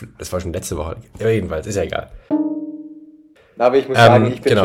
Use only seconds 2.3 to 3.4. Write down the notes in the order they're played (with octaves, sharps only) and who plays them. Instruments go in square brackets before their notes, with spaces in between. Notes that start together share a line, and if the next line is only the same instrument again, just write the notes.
[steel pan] D4 D#4